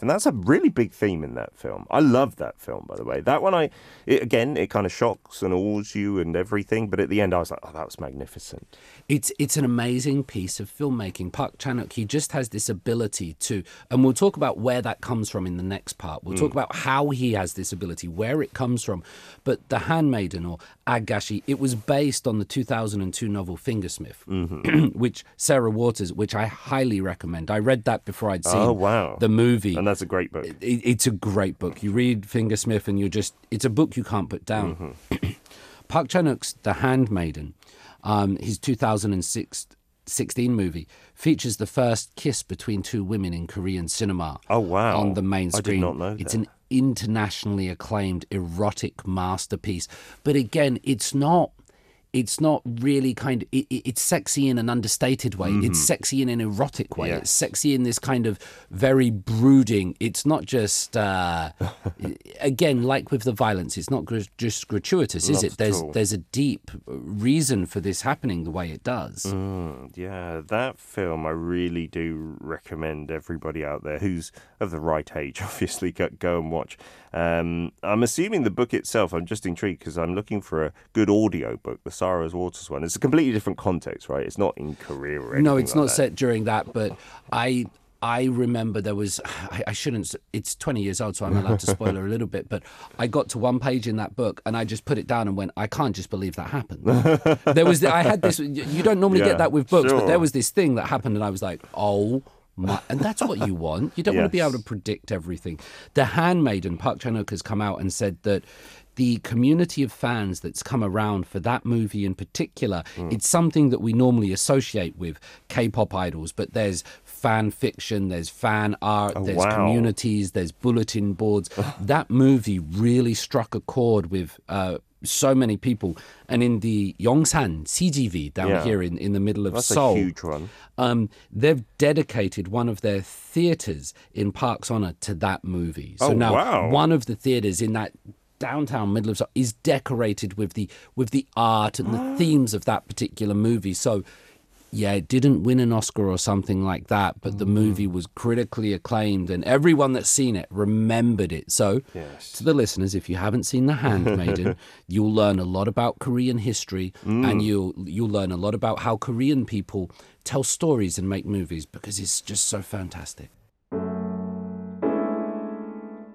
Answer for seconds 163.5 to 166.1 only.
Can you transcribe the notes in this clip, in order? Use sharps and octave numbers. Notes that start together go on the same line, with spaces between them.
F#2 A3
G#3 A3 B3 C#4 D4 E4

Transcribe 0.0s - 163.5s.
And that's a really big theme in that film. I love that film, by the way. That one, I, it, again, it kind of shocks and awes you and everything. But at the end, I was like, oh, that was magnificent. It's it's an amazing piece of filmmaking. Park Chan Wook, he just has this ability to, and we'll talk about where that comes from in the next part. We'll talk about how he has this ability, where it comes from. But The Handmaiden or Agashi, it was based on the 2002 novel Fingersmith, which Sarah Waters, which I highly recommend. I read that before I'd seen Oh, wow. the movie. And that's a great book. It, it's a great book. You read Fingersmith and you're just, it's a book you can't put down. Park Chan Wook's The Handmaiden, um, his 2006 16 movie, features the first kiss between two women in Korean cinema. Oh, wow. On the main screen, I did not know It's that. an internationally acclaimed erotic masterpiece. But again, it's not. It's not really kind of. It, it- it's sexy in an understated way. It's sexy in an erotic way. Mm-hmm. Yes. It's sexy in this kind of very brooding. It's not just. Uh, again, like with the violence, it's not gr- just gratuitous, is Not it? There's all. there's a deep reason for this happening the way it does. Mm, yeah, that film I really do recommend everybody out there who's of the right age, obviously, go, go and watch. Um, I'm assuming the book itself, I'm just intrigued because I'm looking for a good audio book, the Sarah's Waters one. It's a completely different context, right? It's not in Korea or anything No, it's like not that. set during that, but I I remember there was I, I shouldn't it's 20 years old so I'm allowed to spoil her a little bit, but I got to one page in that book and I just put it down and went I can't just believe that happened. there was I had this you don't normally Yeah, get that with books, but there was this thing that happened and I was like, "Oh my, and that's what you want. You don't want to be able to predict everything. The Handmaiden, Park Chan Wook has come out and said that the community of fans that's come around for that movie in particular, Hmm. it's something that we normally associate with K-pop idols, but there's fan fiction, there's fan art, there's Oh, wow. communities, there's bulletin boards. that movie really struck a chord with uh, so many people. And in the Yongsan CGV down Yeah. here in, in the middle of That's Seoul, a huge one. um, they've dedicated one of their theaters in Park's honor to that movie. So Oh, now wow. one of the theaters in that downtown middle of Seoul is decorated with the with the art and the themes of that particular movie. So yeah, it didn't win an Oscar or something like that, but the mm. movie was critically acclaimed and everyone that's seen it remembered it. So, Yes. to the listeners, if you haven't seen The Handmaiden, you'll learn a lot about Korean history mm. and you'll you'll learn a lot about how Korean people tell stories and make movies because it's just so fantastic.